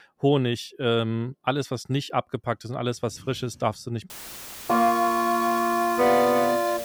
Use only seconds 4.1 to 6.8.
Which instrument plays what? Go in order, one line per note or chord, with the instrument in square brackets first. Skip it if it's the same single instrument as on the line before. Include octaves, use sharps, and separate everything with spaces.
[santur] A#3 A#5 C6 [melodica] F4 [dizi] C#6
[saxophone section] C3 B3 [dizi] D5